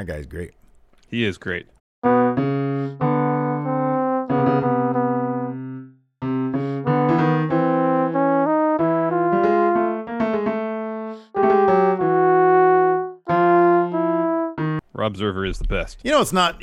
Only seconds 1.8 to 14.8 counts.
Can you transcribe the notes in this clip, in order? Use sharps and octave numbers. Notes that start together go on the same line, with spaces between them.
B2 B3
C#3
D3 B3
C4
C#3 B3
C3
C#3
C3 B3
B3
C3
C#3
D3 B3
E3
D#3
E3 C4
C#4
D#4
E3 E4
F4
G3
G#3
A3
A#3
A3
G#3
A3
G#3 G4
A3
G#3
F#3
E3 F#4
F3 F4
E4
D#3